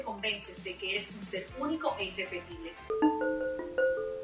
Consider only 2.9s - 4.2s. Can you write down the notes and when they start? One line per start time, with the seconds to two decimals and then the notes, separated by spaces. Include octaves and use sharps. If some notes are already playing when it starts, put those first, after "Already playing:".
Already playing: A4
3.02 D#4
3.21 C5
3.41 C5
3.59 F4
3.78 C5
3.97 A4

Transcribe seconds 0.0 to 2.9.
convences de que eres un ser único e irrepetible,